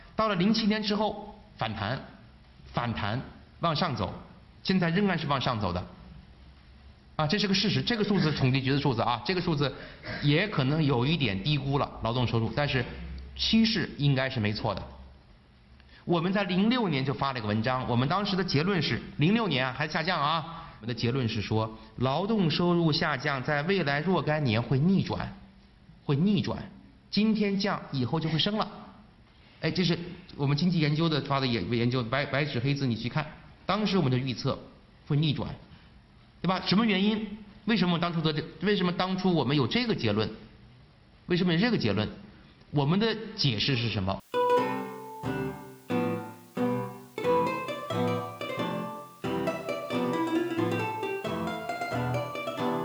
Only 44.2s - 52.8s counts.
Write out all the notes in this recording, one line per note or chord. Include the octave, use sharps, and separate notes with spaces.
B4
B4
C3 G3 C4 A4
D2 C3 G3 D4
A2 F3 B3 D4
C2 B2 G3 B3
A4
F2 C3 E3 A3 B4
C5
D5
A2 F3 B3 E5
D5
D5
C5
C3 F3 A3 D4 D5
F2 C3 E3 G3
E5
D5
C2 C3 F3 B3 D5
E4
E4
F4
E4
A2 F3 B3 D4 F4
G4
A4
G4
F2 C3 E3 A3 E5
F5
F5
F5
E2 B2 B3 D4 E5
D5
D5
E5
C3 E3 B3 D4 D5